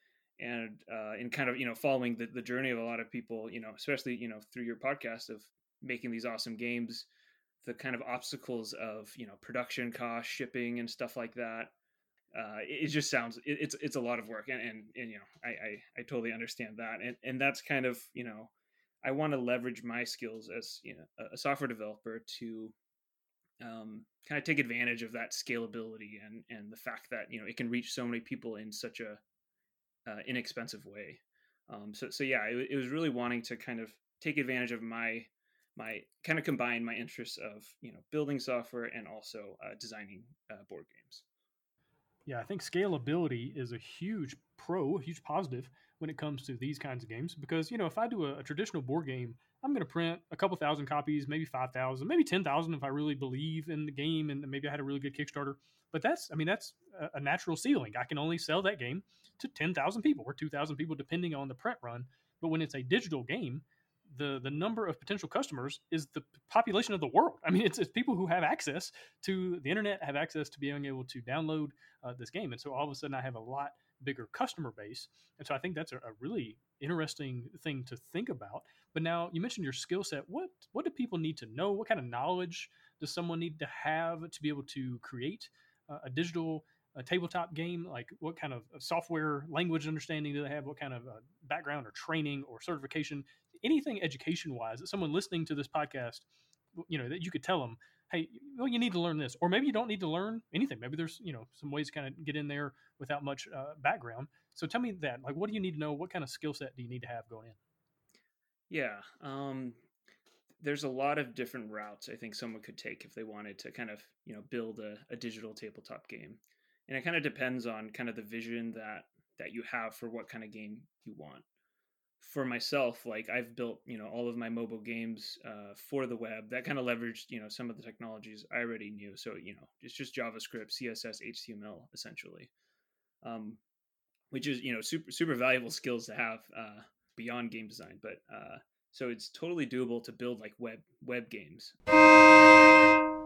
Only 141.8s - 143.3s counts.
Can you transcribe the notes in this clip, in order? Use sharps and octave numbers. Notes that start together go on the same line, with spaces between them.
D#4 C5